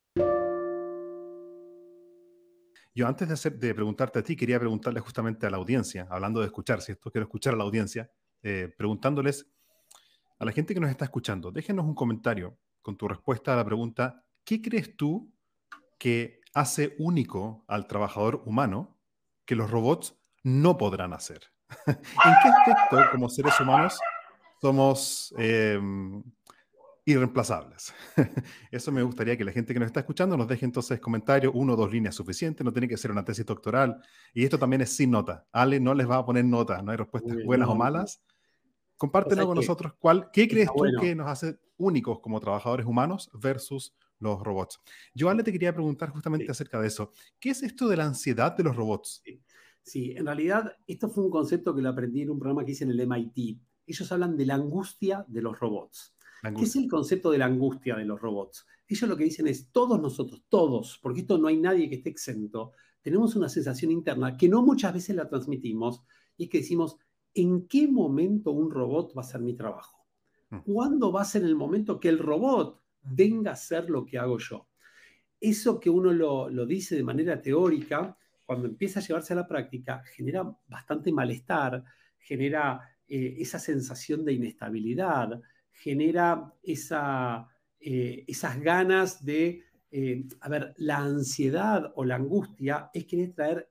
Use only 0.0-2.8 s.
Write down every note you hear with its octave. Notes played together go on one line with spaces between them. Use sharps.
F4 D5